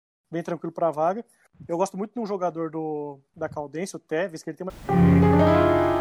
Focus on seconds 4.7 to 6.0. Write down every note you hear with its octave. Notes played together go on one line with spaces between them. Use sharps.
F#2 C#3 F3 G4
G#4
D4
D#4
E4
F4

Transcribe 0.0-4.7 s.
bem tranquilo para a vaga. Eu gosto muito de um jogador do, da Caldense, o Tevez, que ele tem uma